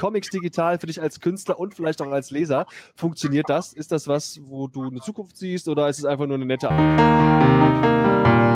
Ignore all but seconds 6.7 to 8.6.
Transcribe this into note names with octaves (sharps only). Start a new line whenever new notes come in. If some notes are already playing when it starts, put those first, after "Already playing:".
Already playing: D#2
D#4
A#3
D#3
C3
D#4
A#3
G3
A#2